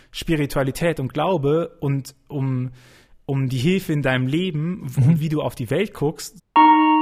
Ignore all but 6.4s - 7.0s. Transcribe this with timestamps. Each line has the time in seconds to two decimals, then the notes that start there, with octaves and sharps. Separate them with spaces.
6.56 D#4 A#5 C#6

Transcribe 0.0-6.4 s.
Spiritualität und Glaube und um, um die Hilfe in deinem Leben mhm. wie du auf die Welt guckst.